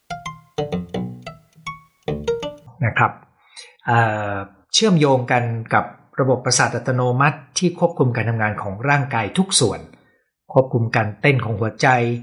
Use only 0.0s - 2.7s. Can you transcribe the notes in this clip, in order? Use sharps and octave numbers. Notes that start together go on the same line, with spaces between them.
F5
C6
D3
F2
B1
E5
C#6
D2
A#4
D4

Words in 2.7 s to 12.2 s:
นะครับเเชื่อมโยงกันกับระบบประสาทอัตโนมัติที่ควบคุมการทำงานของร่างกายทุกส่วนควบคุมการเต้นของหัวใจ